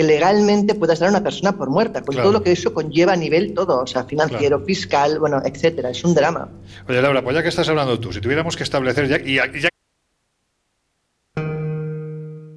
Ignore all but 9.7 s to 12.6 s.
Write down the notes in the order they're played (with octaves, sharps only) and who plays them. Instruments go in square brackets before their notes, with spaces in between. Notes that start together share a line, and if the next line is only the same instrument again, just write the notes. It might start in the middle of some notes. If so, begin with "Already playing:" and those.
[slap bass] D#3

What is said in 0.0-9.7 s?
legalmente puedas dar a una persona por muerta, con Claro. todo lo que eso conlleva a nivel todo, o sea, financiero, fiscal, bueno, etcétera. Es un drama. Oye, Laura, pues ya que estás hablando tú, si tuviéramos que establecer, ya, y ya